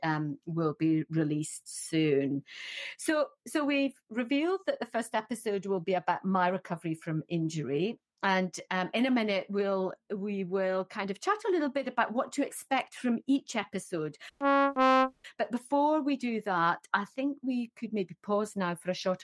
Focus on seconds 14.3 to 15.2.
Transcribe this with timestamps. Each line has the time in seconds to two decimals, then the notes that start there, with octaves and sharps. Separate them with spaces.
14.43 C#4
14.78 C4